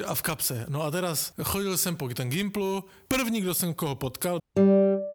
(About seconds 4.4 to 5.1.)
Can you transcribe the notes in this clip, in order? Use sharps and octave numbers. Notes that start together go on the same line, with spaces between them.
G3